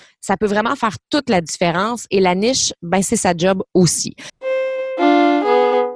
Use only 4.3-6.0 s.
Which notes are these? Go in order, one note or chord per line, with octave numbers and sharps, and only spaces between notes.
C5
D4 F4
B3 G#4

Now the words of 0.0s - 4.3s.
ça peut vraiment faire toute la différence. Et la niche, ben, c'est sa job aussi.